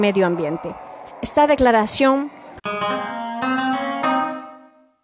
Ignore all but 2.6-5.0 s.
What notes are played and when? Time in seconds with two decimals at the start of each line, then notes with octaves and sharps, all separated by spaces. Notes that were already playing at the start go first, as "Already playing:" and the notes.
2.65 G#3
2.81 G#3
2.90 C4
2.97 A#3
3.42 C4
3.58 C4
3.73 A#3 C#4
4.03 C4 D#4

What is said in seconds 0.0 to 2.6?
medio ambiente. Esta declaración